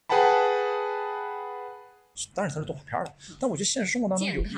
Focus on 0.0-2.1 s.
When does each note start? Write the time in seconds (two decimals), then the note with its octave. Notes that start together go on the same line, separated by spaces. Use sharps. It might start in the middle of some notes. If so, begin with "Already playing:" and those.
0.09 G#4 B4 F#5 G5 A5 B5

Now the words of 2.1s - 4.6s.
当然他是动画片了，但我觉得现实生活当中有